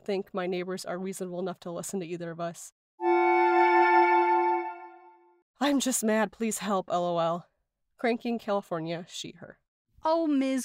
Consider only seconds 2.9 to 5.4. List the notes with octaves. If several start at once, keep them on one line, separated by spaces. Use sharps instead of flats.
F4 F#5 A5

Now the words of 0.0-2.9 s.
think my neighbors are reasonable enough to listen to either of us.